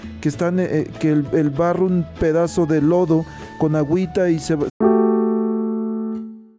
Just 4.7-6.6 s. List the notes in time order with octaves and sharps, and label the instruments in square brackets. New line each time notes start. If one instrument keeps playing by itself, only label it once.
[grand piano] A3 F#4 G4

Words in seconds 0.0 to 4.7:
que están, eh, que el, barro, un pedazo de lodo con agüita y se,